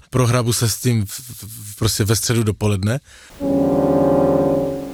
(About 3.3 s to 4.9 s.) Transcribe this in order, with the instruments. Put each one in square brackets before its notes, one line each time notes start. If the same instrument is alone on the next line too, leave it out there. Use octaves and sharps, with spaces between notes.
[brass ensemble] E2 D3 F3 G3 C#4